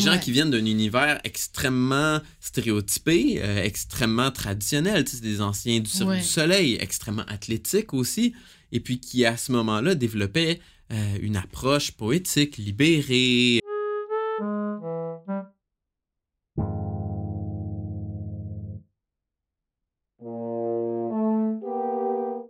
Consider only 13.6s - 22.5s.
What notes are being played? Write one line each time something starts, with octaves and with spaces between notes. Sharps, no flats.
G#4
A4
G#3
E3
G3
F2 G#2 D#3
A#2
A3
A#3 B3 G4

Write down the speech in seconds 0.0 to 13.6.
gens ouais. qui viennent d'un univers extrêmement stéréotypé, euh, extrêmement traditionnel. Tu sais, C'est des anciens du Cirque Ouais. du Soleil, extrêmement athlétiques aussi, et puis qui, à ce moment-là, développaient euh, une approche poétique, libérée,